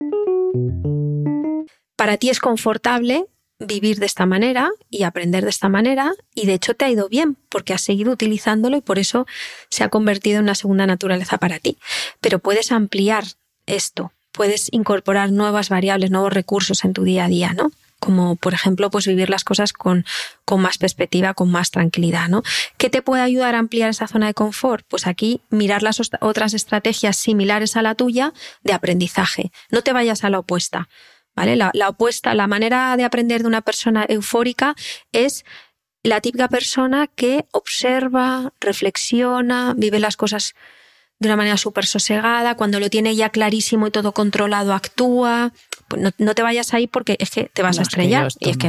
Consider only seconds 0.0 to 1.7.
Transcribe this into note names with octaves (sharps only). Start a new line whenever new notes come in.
D4
G#4
F#4
B2
F2
D3
D4
D#4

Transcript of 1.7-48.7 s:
para ti es confortable vivir de esta manera y aprender de esta manera y de hecho te ha ido bien porque has seguido utilizándolo y por eso se ha convertido en una segunda naturaleza para ti. Pero puedes ampliar esto, puedes incorporar nuevas variables, nuevos recursos en tu día a día, ¿no? Como por ejemplo, pues vivir las cosas con, con más perspectiva, con más tranquilidad, ¿no? ¿Qué te puede ayudar a ampliar esa zona de confort? Pues aquí mirar las otras estrategias similares a la tuya de aprendizaje. No te vayas a la opuesta. ¿Vale? La, opuesta, la manera de aprender de una persona eufórica es la típica persona que observa, reflexiona, vive las cosas de una manera súper sosegada, cuando lo tiene ya clarísimo y todo controlado, actúa. Pues no, te vayas ahí porque es que te vas a estrellar y es que